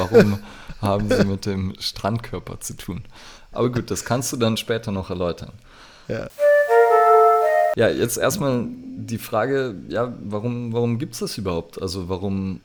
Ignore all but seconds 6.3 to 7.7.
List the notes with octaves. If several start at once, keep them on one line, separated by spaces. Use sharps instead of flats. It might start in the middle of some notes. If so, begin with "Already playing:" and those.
D5
A#4 F5
A4
D#5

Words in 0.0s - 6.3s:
warum haben sie mit dem Strandkörper zu tun? Aber gut, das kannst du dann später noch erläutern. Ja.